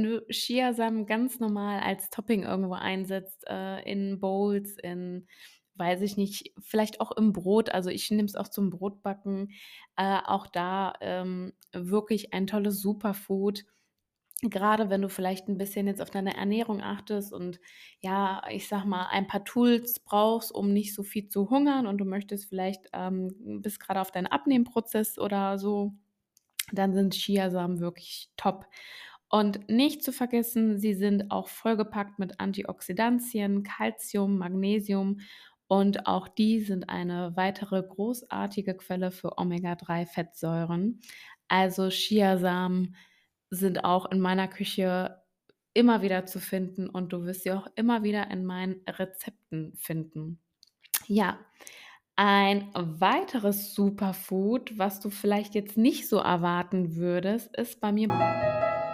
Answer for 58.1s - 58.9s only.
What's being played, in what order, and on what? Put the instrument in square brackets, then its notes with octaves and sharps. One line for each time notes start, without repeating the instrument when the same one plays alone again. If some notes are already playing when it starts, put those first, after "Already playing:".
Already playing: [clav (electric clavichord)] A#2 F#3 B3 E4 [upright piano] G#5
[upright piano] E5
D#5
E5